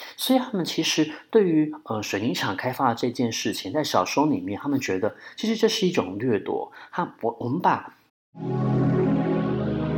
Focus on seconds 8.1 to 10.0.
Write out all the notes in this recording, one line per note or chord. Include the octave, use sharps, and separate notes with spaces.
C3 E3 G#3 C#4 F#4
D#2 D#3 G#3 B3 D#4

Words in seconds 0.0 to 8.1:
所以他们其实对于呃水泥厂开发的这件事情，在小说里面，他们觉得其实这是一种掠夺。他我我们把